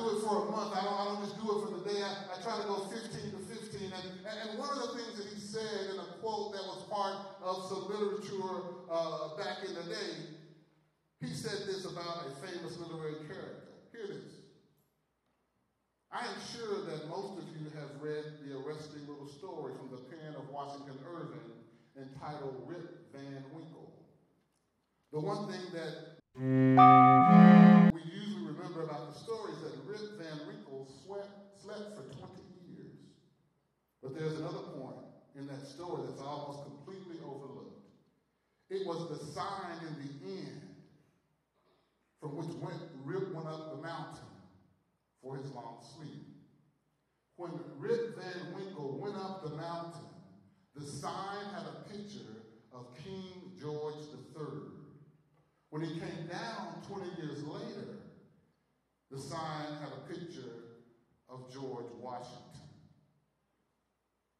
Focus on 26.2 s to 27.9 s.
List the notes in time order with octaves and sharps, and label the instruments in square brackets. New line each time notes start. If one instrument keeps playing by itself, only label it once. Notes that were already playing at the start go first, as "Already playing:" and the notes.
[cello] C3
[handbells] F#5 D6 D#6
[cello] F3 G#3